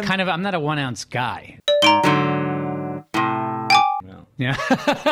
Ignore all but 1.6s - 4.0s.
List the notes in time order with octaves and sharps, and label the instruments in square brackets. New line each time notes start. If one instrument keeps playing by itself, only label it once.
[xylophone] D5
[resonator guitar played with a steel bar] G#2 [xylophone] A#5 D7 G7
[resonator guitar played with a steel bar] G#2 D3 F#3
A2 C3
[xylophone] G5 G#5 D6